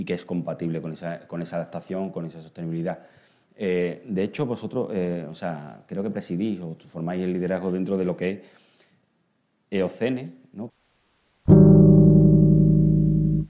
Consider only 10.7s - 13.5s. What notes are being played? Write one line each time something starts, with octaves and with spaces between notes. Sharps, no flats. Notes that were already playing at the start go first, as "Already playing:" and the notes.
G#1 D#3 F#3 G3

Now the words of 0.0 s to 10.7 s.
que es compatible con esa, adaptación, con esa sostenibilidad. Eh, de hecho, vosotros, eh, o sea, creo que presidís o formáis el liderazgo dentro de lo que es EOCENE, ¿no?